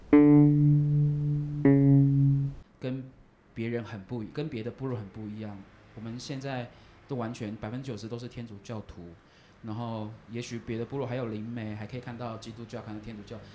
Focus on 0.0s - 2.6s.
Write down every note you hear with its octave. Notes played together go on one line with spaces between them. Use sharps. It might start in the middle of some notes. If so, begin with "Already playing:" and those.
D3
C#3